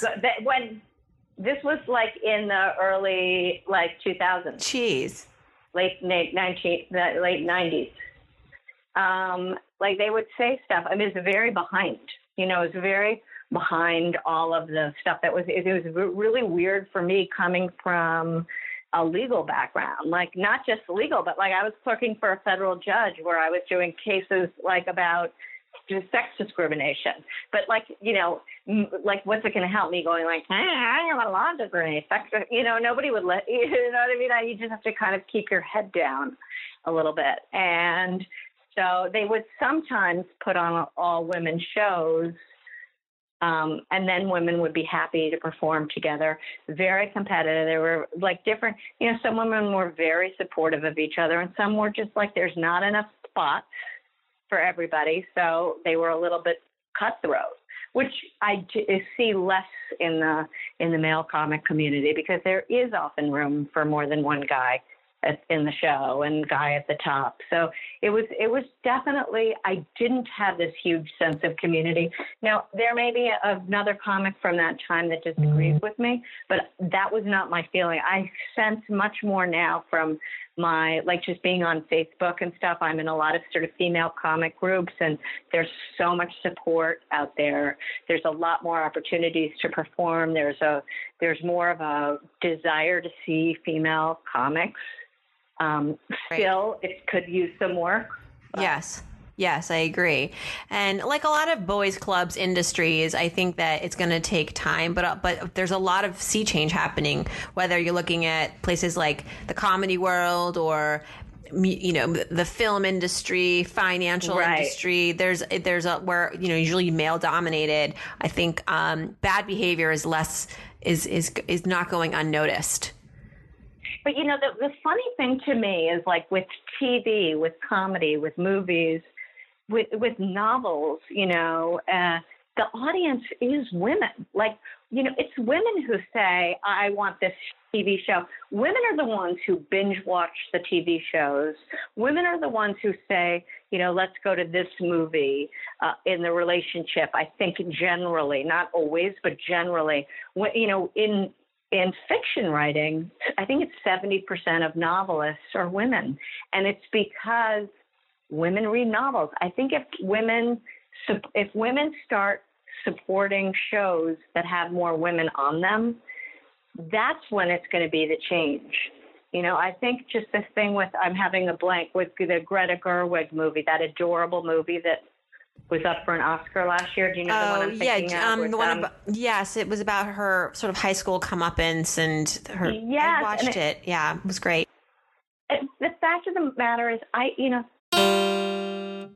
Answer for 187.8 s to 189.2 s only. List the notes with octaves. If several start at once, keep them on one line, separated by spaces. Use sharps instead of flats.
G3 F4